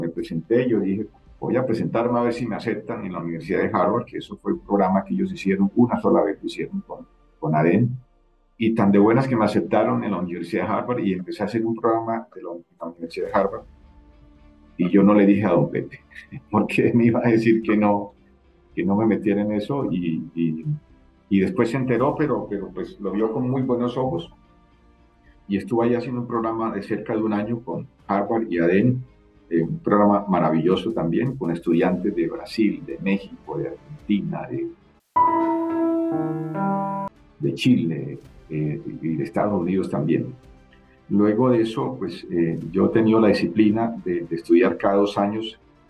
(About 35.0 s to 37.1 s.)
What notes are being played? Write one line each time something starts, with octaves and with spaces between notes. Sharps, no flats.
B5
E4 A#5
E4
D#3
G3